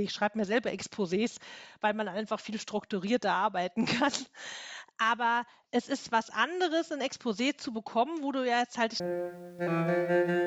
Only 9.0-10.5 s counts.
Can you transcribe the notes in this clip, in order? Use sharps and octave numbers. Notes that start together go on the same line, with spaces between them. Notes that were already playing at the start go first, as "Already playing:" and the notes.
Already playing: F3
F3
E3
F3
F3
F3